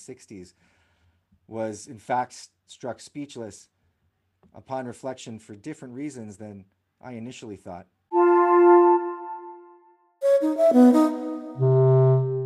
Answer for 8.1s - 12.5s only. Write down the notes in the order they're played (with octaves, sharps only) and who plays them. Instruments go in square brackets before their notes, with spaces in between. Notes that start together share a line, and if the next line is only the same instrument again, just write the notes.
[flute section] F4 A5
[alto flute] C#5
D#4
E5
B3
D#4
[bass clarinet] C3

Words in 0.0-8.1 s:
60s was, in fact, struck speechless upon reflection for different reasons than I initially thought